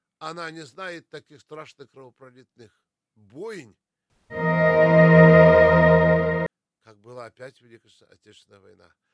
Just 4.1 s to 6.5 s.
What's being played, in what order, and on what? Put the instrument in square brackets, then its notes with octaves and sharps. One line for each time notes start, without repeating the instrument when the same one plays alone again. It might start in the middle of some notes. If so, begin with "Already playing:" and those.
[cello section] E2 E3 A#4 C5 D#5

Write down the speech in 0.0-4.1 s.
она не знает таких страшных кровопролитных бойнь,